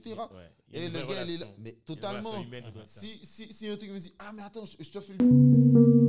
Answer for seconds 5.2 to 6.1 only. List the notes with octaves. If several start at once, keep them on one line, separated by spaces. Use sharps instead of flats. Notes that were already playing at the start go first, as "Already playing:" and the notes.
Already playing: B3
C#3
A#3
A#3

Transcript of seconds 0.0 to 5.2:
Il- il- ouais. Et le gars, il est là. Mais totalement. humaine. Si, si, si un truc me dit Ah, mais attends, je, je te fais le